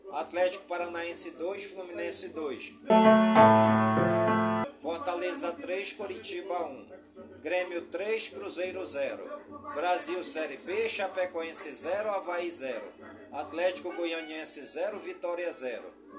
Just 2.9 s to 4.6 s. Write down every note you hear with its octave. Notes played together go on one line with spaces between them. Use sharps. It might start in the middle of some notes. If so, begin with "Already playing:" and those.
Already playing: F#3 A3 A4
A3
A2 A3 A4
A2
F3
A3